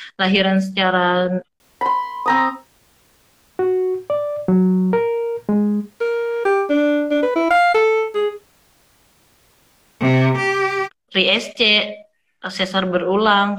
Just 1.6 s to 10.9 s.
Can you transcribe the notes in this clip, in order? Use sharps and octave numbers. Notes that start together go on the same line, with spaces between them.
B5 C6
C4 A#5 D#6
F#4
D5
F#3
A#4
G#3
A#4
G4
D4
D4
B4
E4
F5
A4
G#4
C3
G4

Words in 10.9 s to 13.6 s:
re-SC sesar berulang.